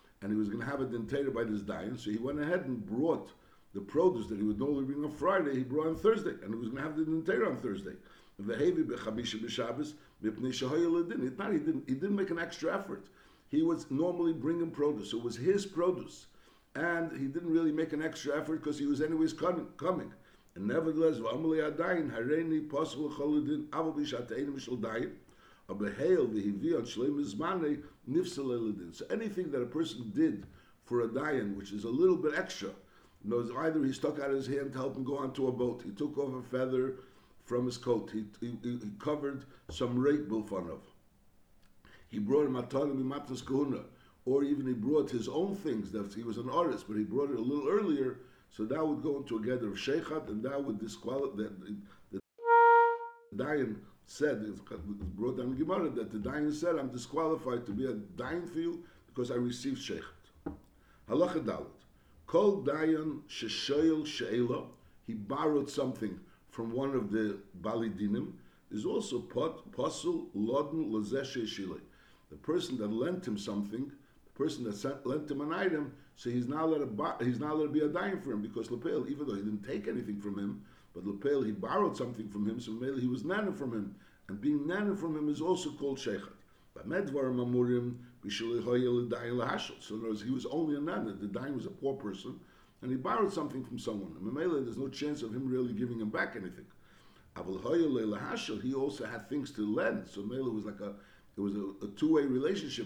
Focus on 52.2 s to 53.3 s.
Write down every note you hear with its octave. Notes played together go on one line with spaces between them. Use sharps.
A#4